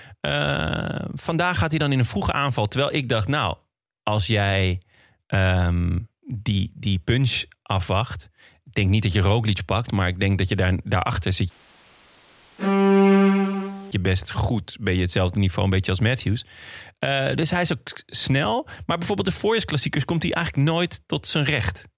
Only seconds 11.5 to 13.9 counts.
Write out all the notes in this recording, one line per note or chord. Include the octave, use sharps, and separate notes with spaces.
G3